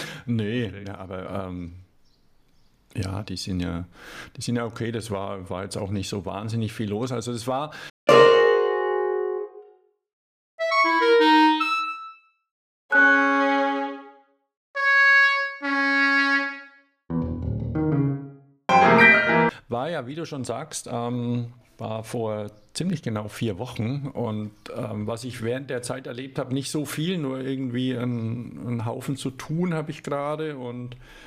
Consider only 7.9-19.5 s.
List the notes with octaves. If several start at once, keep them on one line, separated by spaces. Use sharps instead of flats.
F#4 G#4 A#4 C5 D5
E5
C#6
E4
A#4
D#4
E6
C#4 G#4 F#6
C#5
C#4
E2
E1
D1
D#1
D#3
C#3
F#2 C5 G5
C3 F3 A3 A#3 G#4
G6 A#6 B6 D7
D#5 F6
E3 A#3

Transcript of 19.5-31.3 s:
war ja, wie du schon sagst, ähm, war vor ziemlich genau vier Wochen und ähm, was ich während der Zeit erlebt habe, nicht so viel, nur irgendwie einen Haufen zu tun habe ich gerade und